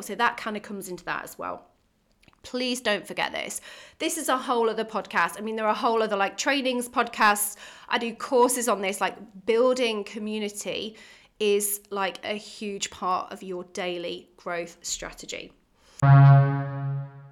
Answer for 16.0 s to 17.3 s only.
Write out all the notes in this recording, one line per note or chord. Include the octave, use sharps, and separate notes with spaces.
C#3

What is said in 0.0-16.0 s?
So that kind of comes into that as well. Please don't forget this. This is a whole other podcast. I mean, there are a whole other like trainings, podcasts. I do courses on this, like building community is like a huge part of your daily growth strategy.